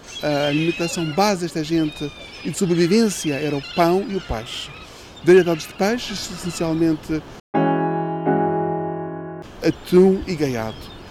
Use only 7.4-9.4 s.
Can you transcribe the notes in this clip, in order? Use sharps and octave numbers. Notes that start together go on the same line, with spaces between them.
E3 G#3 C#4 F#4
E3 G#3 C#4 F#4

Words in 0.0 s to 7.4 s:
a alimentação base desta gente e de sobrevivência era o pão e o peixe. Variedades de peixes, essencialmente